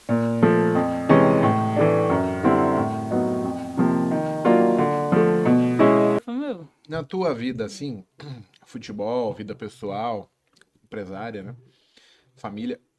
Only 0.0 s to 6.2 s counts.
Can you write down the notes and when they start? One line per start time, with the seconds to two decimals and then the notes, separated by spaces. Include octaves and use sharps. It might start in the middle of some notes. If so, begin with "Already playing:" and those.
0.09 A#2
0.42 F3 A3
0.75 F2
1.09 C3 E3 G#3 C#4
1.43 A2
1.76 E3 A3 D4
2.10 F#2
2.43 D3 G3 C4 E4
2.77 A2
3.11 F#3 B3 D#4
3.44 F2
3.77 C3 F3 A#3
4.11 D#3
4.45 F#3 A#3 D4 F4
4.78 D3
5.12 F3 A3
5.45 B2
5.79 G#3 C#4 E4